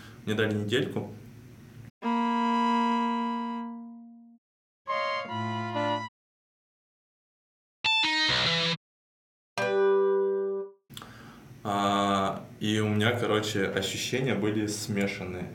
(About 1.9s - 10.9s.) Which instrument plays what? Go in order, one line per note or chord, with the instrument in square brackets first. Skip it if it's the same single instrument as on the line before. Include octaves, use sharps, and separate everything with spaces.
[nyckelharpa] A#3 B5
[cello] C#5 F5 [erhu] D#5 [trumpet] C6
[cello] A2 [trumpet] F4 [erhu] B5
[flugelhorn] D4 [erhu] B5
[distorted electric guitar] A5
D#4
B1
E3
[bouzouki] G3 B4